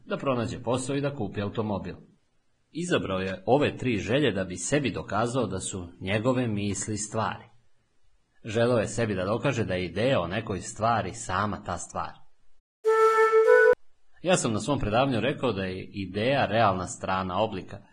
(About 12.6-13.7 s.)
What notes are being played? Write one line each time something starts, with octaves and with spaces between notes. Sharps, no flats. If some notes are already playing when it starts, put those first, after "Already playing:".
A4
B4